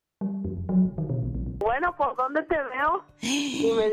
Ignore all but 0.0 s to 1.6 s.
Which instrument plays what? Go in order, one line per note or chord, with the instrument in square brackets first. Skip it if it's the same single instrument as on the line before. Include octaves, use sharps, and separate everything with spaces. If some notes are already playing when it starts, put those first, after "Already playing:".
[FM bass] G3
F2
E1
F#3
F1
D#3
B2
B1
A#1
B1